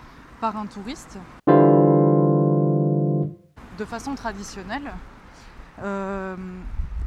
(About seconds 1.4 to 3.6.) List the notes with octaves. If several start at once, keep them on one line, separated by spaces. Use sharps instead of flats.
D3 E3 G3 F4 C5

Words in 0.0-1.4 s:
par un touriste